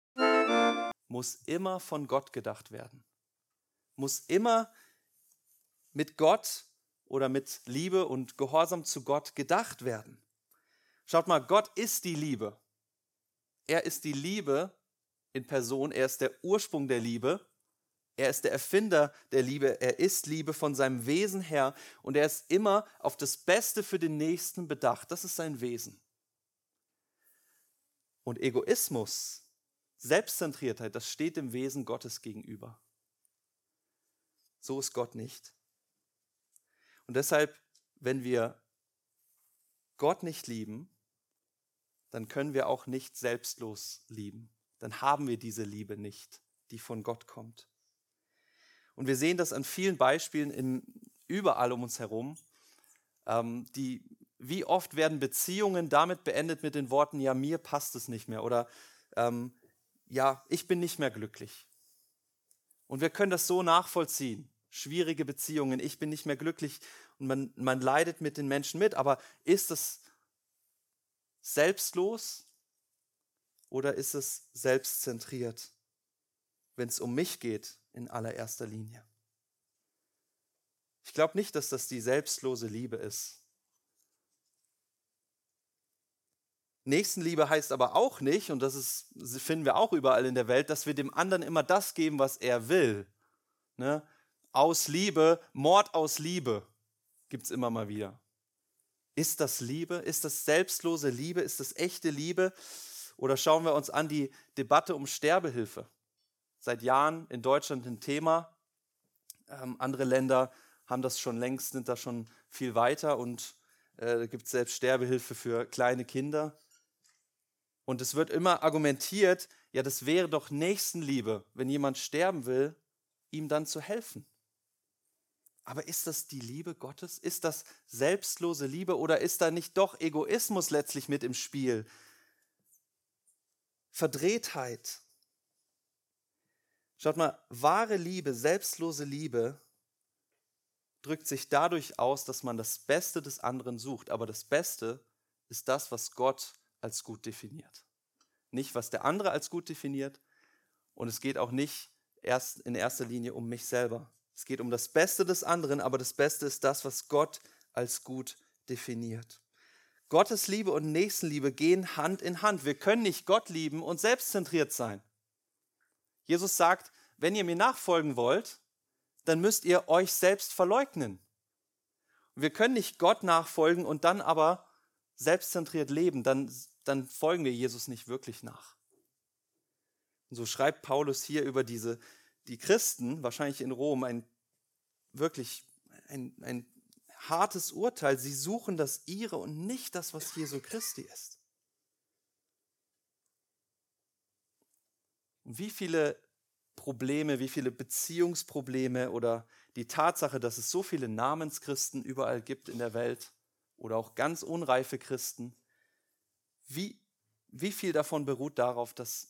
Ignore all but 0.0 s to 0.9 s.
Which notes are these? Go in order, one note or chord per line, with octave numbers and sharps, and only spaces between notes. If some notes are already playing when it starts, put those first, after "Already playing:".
C4 E4 A4 F6
E6
A#3 D4 F4 D6
F4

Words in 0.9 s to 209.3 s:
muss immer von Gott gedacht werden. Muss immer mit Gott oder mit Liebe und Gehorsam zu Gott gedacht werden. Schaut mal, Gott ist die Liebe. Er ist die Liebe in Person, er ist der Ursprung der Liebe, er ist der Erfinder der Liebe, er ist Liebe von seinem Wesen her und er ist immer auf das Beste für den Nächsten bedacht. Das ist sein Wesen. Und Egoismus, Selbstzentriertheit, das steht dem Wesen Gottes gegenüber. So ist Gott nicht. Und deshalb, wenn wir Gott nicht lieben, dann können wir auch nicht selbstlos lieben. Dann haben wir diese Liebe nicht, die von Gott kommt. Und wir sehen das an vielen Beispielen in, überall um uns herum. Ähm, die, wie oft werden Beziehungen damit beendet mit den Worten, ja, mir passt es nicht mehr oder ähm, ja, ich bin nicht mehr glücklich. Und wir können das so nachvollziehen schwierige Beziehungen, ich bin nicht mehr glücklich und man, man leidet mit den Menschen mit. Aber ist es selbstlos oder ist es selbstzentriert, wenn es um mich geht in allererster Linie? Ich glaube nicht, dass das die selbstlose Liebe ist. Nächstenliebe heißt aber auch nicht, und das ist, finden wir auch überall in der Welt, dass wir dem anderen immer das geben, was er will. Ne? aus Liebe, Mord aus Liebe gibt es immer mal wieder. Ist das Liebe? Ist das selbstlose Liebe? Ist das echte Liebe? Oder schauen wir uns an die Debatte um Sterbehilfe. Seit Jahren in Deutschland ein Thema. Ähm, andere Länder haben das schon längst, sind da schon viel weiter und äh, gibt es selbst Sterbehilfe für kleine Kinder. Und es wird immer argumentiert, ja, das wäre doch Nächstenliebe, wenn jemand sterben will, ihm dann zu helfen. Aber ist das die Liebe Gottes? Ist das selbstlose Liebe oder ist da nicht doch Egoismus letztlich mit im Spiel? Verdrehtheit. Schaut mal, wahre Liebe, selbstlose Liebe drückt sich dadurch aus, dass man das Beste des anderen sucht. Aber das Beste ist das, was Gott als gut definiert. Nicht, was der andere als gut definiert. Und es geht auch nicht erst in erster Linie um mich selber. Es geht um das Beste des anderen, aber das Beste ist das, was Gott als gut definiert. Gottes Liebe und Nächstenliebe gehen Hand in Hand. Wir können nicht Gott lieben und selbstzentriert sein. Jesus sagt, wenn ihr mir nachfolgen wollt, dann müsst ihr euch selbst verleugnen. Wir können nicht Gott nachfolgen und dann aber selbstzentriert leben, dann, dann folgen wir Jesus nicht wirklich nach. Und so schreibt Paulus hier über diese, die Christen, wahrscheinlich in Rom, ein wirklich ein, ein hartes Urteil. Sie suchen das ihre und nicht das, was Jesu Christi ist. Und wie viele Probleme, wie viele Beziehungsprobleme oder die Tatsache, dass es so viele Namenschristen überall gibt in der Welt oder auch ganz unreife Christen, wie, wie viel davon beruht darauf, dass